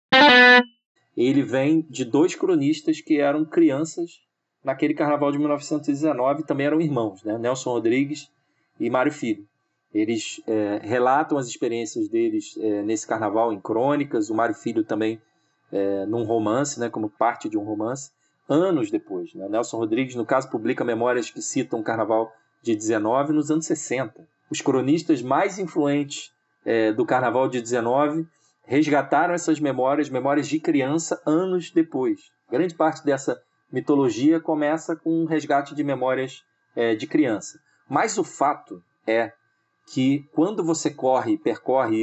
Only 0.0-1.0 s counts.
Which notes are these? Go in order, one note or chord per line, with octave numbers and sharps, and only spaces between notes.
C4
D4
B3